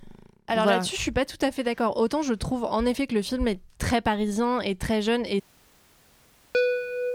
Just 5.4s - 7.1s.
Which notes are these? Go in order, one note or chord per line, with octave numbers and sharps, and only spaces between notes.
B4